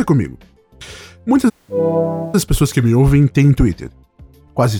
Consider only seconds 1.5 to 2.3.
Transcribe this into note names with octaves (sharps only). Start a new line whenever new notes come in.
G2 E3 B4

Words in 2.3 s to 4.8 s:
das pessoas que me ouvem têm Twitter. Quase